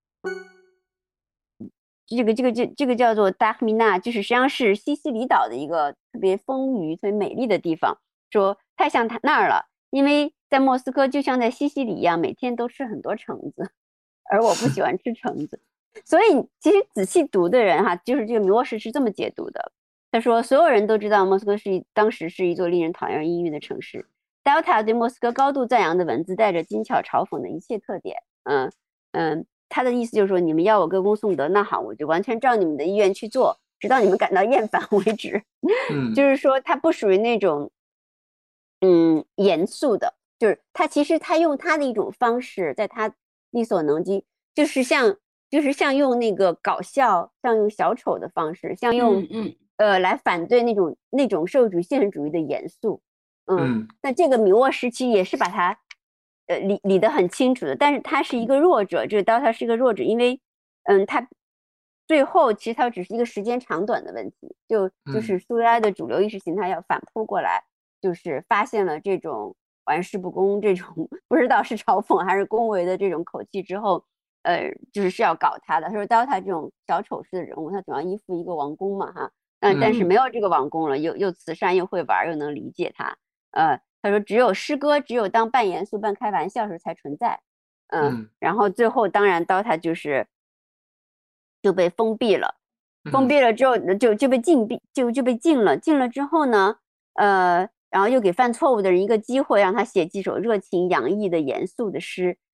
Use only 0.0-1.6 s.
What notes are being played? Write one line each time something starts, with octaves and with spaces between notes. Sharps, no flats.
F#3 F#4 G4 F#6 C#7